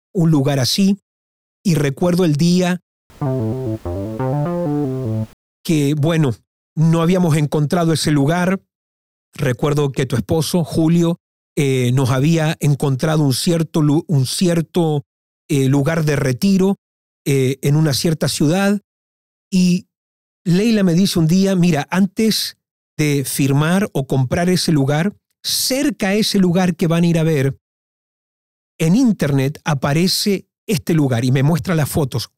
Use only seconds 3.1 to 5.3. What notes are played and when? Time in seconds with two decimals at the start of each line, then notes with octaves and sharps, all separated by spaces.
3.21 D3
3.26 C3
3.40 A2
3.52 C3
3.66 A2
3.85 F2
3.96 G2
4.05 A2
4.19 C3
4.33 D3
4.45 F3
4.66 D3
4.85 C3
5.05 A2